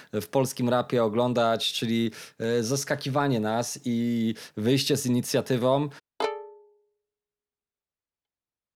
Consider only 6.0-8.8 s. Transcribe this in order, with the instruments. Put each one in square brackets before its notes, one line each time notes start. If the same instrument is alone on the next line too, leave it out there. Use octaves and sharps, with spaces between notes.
[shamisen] G#4 A4 D5